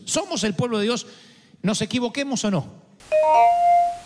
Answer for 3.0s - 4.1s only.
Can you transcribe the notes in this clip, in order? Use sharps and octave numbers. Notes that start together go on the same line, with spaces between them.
D#5
A#5
F5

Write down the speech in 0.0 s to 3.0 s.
Somos el pueblo de Dios, nos equivoquemos o no.